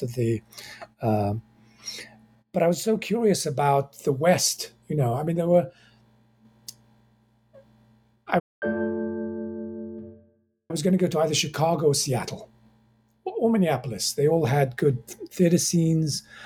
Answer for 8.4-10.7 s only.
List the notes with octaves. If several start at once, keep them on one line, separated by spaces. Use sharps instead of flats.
F#2 A3 F4 A4 D5 G6